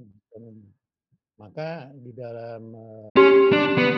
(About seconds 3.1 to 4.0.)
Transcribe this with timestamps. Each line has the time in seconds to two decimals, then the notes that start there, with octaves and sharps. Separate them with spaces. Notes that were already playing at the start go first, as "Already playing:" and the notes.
3.16 C#4 G4
3.52 D4
3.78 B3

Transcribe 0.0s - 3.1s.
Umum. Maka di dalam